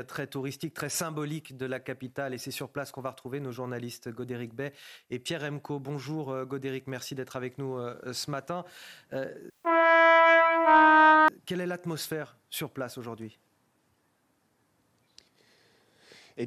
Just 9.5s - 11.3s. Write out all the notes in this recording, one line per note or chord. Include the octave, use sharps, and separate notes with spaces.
E4
D#4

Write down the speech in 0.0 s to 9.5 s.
très touristique, très symbolique de la capitale. Et c'est sur place qu'on va retrouver nos journalistes Godéric Bay et Pierre Emco. Bonjour euh, Godéric, merci d'être avec nous euh, ce matin. Euh,